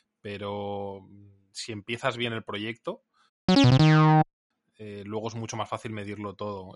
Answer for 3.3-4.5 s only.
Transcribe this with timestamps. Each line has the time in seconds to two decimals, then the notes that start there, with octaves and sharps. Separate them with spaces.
3.48 F#3
3.56 C#4
3.64 B2
3.72 C3
3.79 D#3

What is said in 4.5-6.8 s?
eh, luego es mucho más fácil medirlo todo.